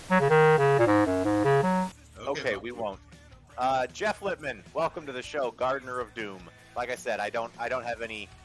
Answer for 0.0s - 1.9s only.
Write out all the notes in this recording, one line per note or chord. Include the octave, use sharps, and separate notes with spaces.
F#3
C#3
D#3
C#3
A#2
G#2
F#2
G#2
C#3
F#3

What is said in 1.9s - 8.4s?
Okay, Bob. we won't. Uh, Jeff Lippman, welcome to the show, Gardener of Doom. Like I said, I don't I don't have any